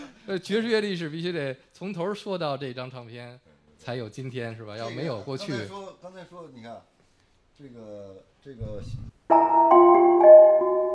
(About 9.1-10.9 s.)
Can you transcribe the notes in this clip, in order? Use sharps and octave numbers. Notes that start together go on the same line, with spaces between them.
E4 A#4 E5 G#5 A#5
F4 F5 G5 C6
G4
D#5 G#5
F#4